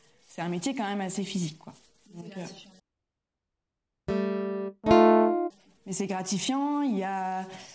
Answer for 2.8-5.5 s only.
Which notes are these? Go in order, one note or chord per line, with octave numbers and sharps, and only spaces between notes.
G3 A3
A3 D#4 F4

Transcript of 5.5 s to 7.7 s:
mais c'est gratifiant. Il y a